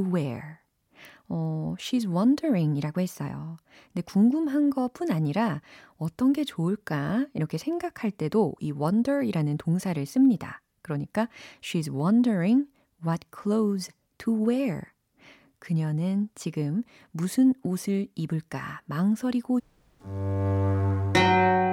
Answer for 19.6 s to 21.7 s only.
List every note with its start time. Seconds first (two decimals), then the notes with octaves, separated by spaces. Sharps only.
20.05 G2
21.15 F#3 G5